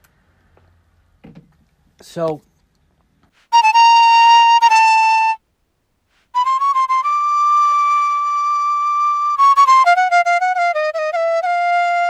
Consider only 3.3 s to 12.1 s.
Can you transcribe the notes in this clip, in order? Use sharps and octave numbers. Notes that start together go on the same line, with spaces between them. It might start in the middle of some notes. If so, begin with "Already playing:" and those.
A#5
A5
A#5
A#5
A5
B5
C6
C#6
C6
C6
D6
C#6
C#6
C6
F5
F#5
F5
F5
F#5
F#5
F5
D#5
E5
D#5
F5
E5
F#5
F5